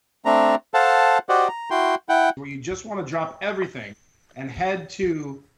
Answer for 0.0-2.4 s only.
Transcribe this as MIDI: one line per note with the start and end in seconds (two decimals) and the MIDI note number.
0.25 0.55 57
0.25 0.55 60
0.25 0.55 62
0.25 0.55 82
0.74 1.18 69
0.74 1.18 72
0.74 1.18 77
0.74 1.18 78
0.74 1.18 81
1.29 1.48 66
1.29 1.48 67
1.29 1.48 72
1.29 1.48 74
1.29 1.48 75
1.29 1.48 78
1.48 1.70 82
1.70 1.95 64
1.70 1.95 66
1.70 1.95 79
1.70 1.95 84
2.09 2.30 64
2.09 2.30 78
2.09 2.30 79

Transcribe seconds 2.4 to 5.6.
where you just want to drop everything and head to,